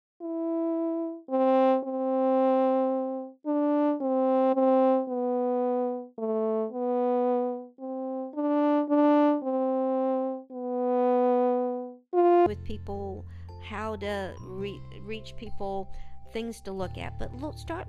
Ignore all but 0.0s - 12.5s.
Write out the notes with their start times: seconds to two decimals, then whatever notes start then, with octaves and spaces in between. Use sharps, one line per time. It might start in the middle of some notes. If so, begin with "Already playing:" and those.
0.22 E4
1.30 C4
1.84 C4
3.46 D4
4.01 C4
4.55 C4
5.09 B3
6.18 A3
6.72 B3
7.80 C4
8.34 D4
8.89 D4
9.43 C4
10.51 B3
12.14 F4